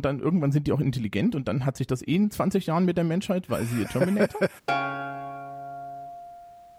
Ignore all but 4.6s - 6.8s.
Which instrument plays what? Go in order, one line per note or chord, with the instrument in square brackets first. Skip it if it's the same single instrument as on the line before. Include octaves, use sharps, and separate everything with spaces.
[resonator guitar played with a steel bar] C#3 C#5 G5 [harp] F5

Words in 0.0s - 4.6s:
dann irgendwann sind die auch intelligent und dann hat sich das eh in 20 Jahren mit der Menschheit, weil sie Terminator.